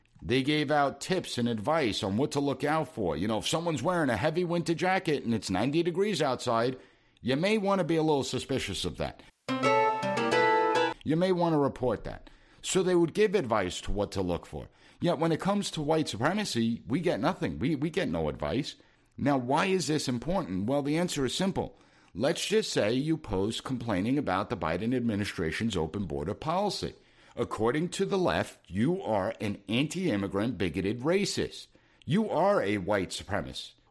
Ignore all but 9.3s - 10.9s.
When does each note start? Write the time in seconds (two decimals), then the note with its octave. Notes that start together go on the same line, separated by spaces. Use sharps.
9.49 C4
9.63 A4 C#5 E5
10.03 G3
10.17 A#3 E4 G4
10.32 E4 F4 A4 B4
10.75 E4 A#4 B4 G#5